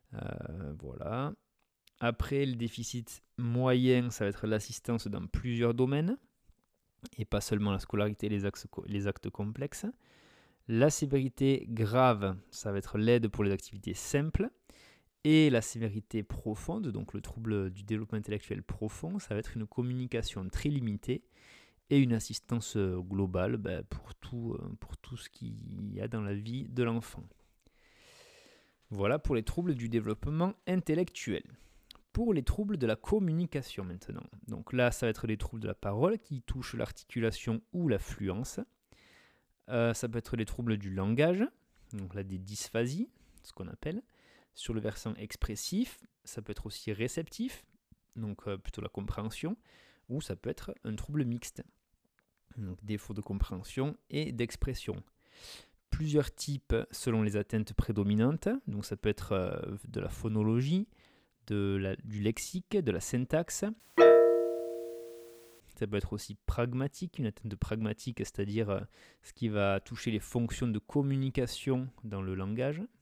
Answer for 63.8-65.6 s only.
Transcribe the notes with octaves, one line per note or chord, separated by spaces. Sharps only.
F4 A4 A#4 D#5 E5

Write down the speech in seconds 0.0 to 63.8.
voilà. Après, le déficit moyen, ça va être l'assistance dans plusieurs domaines, et pas seulement la scolarité les, les actes complexes. La sévérité grave, ça va être l'aide pour les activités simples. Et la sévérité profonde, donc le trouble du développement intellectuel profond, ça va être une communication très limitée et une assistance globale ben, pour, tout, euh, pour tout ce qu'il y a dans la vie de l'enfant. Voilà pour les troubles du développement intellectuel pour les troubles de la communication maintenant. Donc là, ça va être les troubles de la parole qui touchent l'articulation ou la fluence. Euh, ça peut être les troubles du langage, donc là des dysphasies, ce qu'on appelle. Sur le versant expressif, ça peut être aussi réceptif, donc euh, plutôt la compréhension, ou ça peut être un trouble mixte, donc défaut de compréhension et d'expression. Plusieurs types selon les atteintes prédominantes, donc ça peut être euh, de la phonologie, du lexique, de la syntaxe.